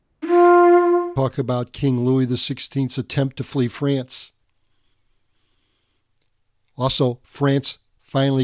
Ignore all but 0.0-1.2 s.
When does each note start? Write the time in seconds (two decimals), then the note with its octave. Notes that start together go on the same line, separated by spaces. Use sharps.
0.23 D#4
0.27 F4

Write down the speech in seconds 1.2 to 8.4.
talk about King Louis XVI's attempt to flee France. Also, France finally